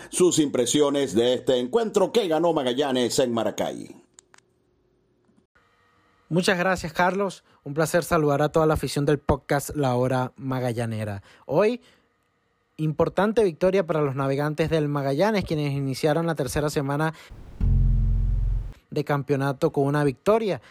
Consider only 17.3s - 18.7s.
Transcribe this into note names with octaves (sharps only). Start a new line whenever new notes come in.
F1 A2